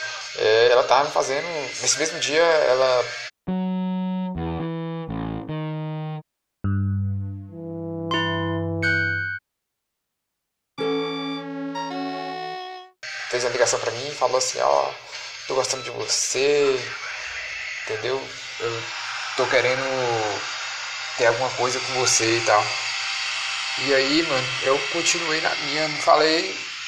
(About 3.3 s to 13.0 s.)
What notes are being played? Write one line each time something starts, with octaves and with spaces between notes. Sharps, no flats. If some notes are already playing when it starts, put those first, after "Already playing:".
F#3
E2
E3
A1
D#3
G2
E3
E4 C6
F#6 G6 C#7
E3 C#4 A4 F#5 D6
A#5
F#4